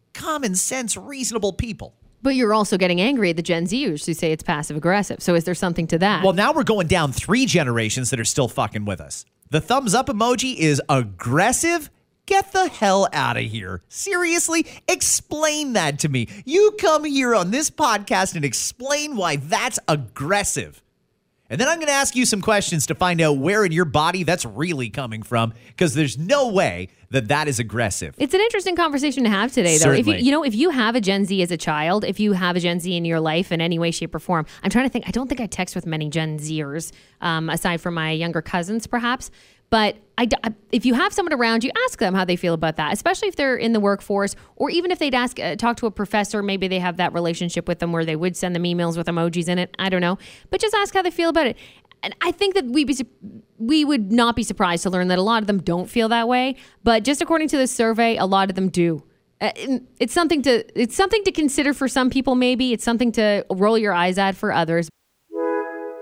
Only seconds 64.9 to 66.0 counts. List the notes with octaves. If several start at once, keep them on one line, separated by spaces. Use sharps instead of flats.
E4 G#4 B4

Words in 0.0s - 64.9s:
common sense, reasonable people. But you're also getting angry at the Gen Zers who say it's passive aggressive. So is there something to that? Well, now we're going down three generations that are still fucking with us. The thumbs up emoji is aggressive Get the hell out of here. Seriously? Explain that to me. You come here on this podcast and explain why that's aggressive. And then I'm going to ask you some questions to find out where in your body that's really coming from because there's no way that that is aggressive. It's an interesting conversation to have today, though. If you, you know, if you have a Gen Z as a child, if you have a Gen Z in your life in any way, shape, or form, I'm trying to think. I don't think I text with many Gen Zers, um, aside from my younger cousins, perhaps. But I, if you have someone around you, ask them how they feel about that, especially if they're in the workforce, or even if they'd ask, uh, talk to a professor. Maybe they have that relationship with them where they would send them emails with emojis in it. I don't know, but just ask how they feel about it. And I think that we be, we would not be surprised to learn that a lot of them don't feel that way. But just according to this survey, a lot of them do. Uh, It's something to it's something to consider for some people. Maybe it's something to roll your eyes at for others.